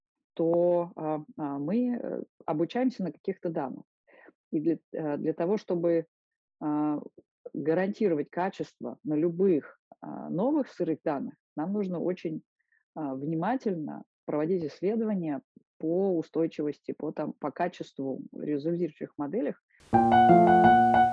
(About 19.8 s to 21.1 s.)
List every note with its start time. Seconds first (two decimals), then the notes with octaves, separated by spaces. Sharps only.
19.93 A#2 G5
20.12 F#5
20.29 F3 A3 F5
20.47 F#5
20.64 A#2 F#5
20.94 F#5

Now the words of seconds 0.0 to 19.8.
то мы э, обучаемся на каких-то данных. И для, э, для того, чтобы а, гарантировать качество на любых а, новых сырых данных, нам нужно очень а, внимательно проводить исследования по устойчивости, по, там, по качеству результирующих моделях